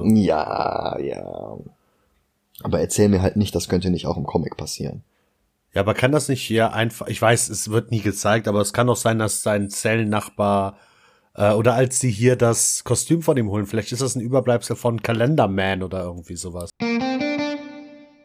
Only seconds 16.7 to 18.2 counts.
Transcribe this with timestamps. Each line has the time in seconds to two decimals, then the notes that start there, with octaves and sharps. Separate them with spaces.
16.82 A#3
17.01 C4
17.21 D4
17.39 D4